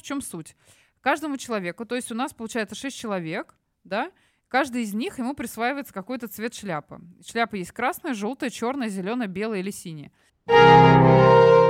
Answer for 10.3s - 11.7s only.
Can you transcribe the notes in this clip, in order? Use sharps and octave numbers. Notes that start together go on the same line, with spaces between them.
C2 C3 E3 G#4 A#4
A#4 C5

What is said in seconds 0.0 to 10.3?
В чем суть? Каждому человеку, то есть у нас получается шесть человек, да, Каждый из них ему присваивается какой-то цвет шляпы. Шляпа есть красная, желтая, черная, зеленая, белая или синяя.